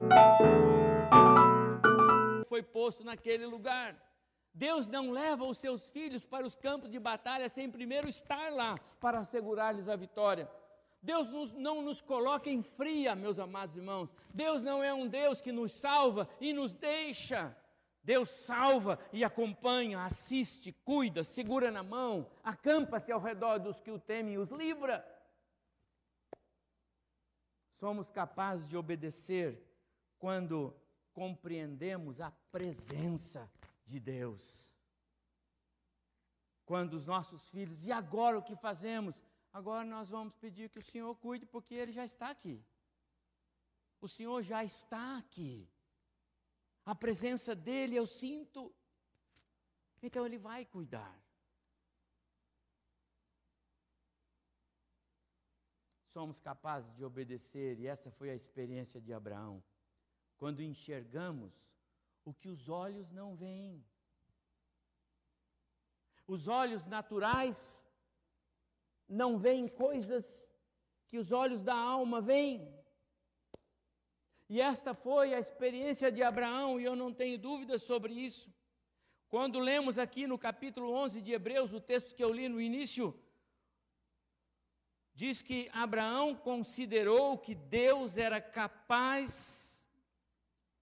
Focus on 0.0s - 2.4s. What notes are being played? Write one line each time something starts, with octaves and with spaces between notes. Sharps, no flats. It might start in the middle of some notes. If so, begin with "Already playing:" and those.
Already playing: B2 F#3 A3
F#5
E5 A5
E2 D3 A3
B2 F#3 A3 A5 D6
D6
B5 E6
B2 A3 D6 F#6
D6
B5 E6